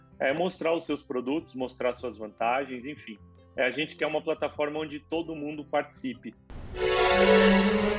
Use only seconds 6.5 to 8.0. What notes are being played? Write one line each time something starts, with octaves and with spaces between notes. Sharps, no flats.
F#4 A4 B4 C#5 F5 F#5
G3 A4 C#5 A#5 B5
G#3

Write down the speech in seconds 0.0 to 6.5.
é, mostrar os seus produtos, mostrar suas vantagens, enfim. É, a gente quer uma plataforma onde todo mundo participe,